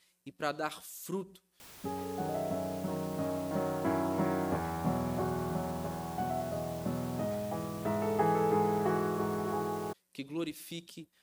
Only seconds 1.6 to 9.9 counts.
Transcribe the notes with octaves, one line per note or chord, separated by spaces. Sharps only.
F#2 G#4
A4
D#3 F#3 F#5
D#5
E5
F#2 E5
D#3 F#3
F#2 D#5
D#3 F#3
F#2 E4
D#3 F#3
E2
B2 F#3
E2 F#4
B2 F#3
E2
B2 F#3 F#5
E5
F#5
E2 D#5
B2 F#3
G#2 D#5
E3
G#2 E5
A4
E3 G#4
A4
G#2 G#4
E3 F#4
G#2 F#4
F#4
E3 G#4